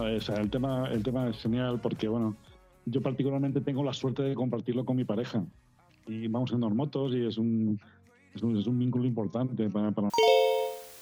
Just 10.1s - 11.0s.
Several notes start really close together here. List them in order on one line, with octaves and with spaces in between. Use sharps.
A#5 A4 F5 C5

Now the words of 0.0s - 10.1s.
o sea, el tema, el tema es genial porque, bueno, yo particularmente tengo la suerte de compartirlo con mi pareja. Y vamos en motos y es un, es un, es un vínculo importante para, para